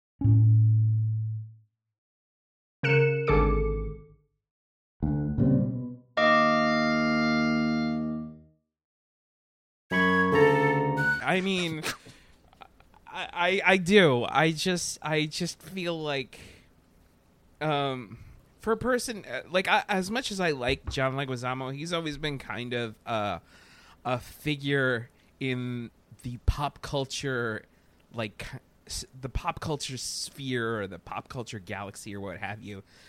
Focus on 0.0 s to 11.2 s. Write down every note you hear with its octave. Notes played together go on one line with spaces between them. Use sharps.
A2 C#4
C#3 A#4 F#6 C#7 E7
G#1 D3 G#4 A4 D6 C#7
D2
A#2 C#3 G3 C4
B2
D#2 D#5 F5 D6
F#2 B5 C#6 G#6
D2 C#3 A4 A#5
F#6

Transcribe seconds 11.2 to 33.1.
I mean, I, I I do. I just I just feel like, um, for a person uh, like I, as much as I like John Leguizamo, he's always been kind of uh, a figure in the pop culture, like the pop culture sphere or the pop culture galaxy or what have you,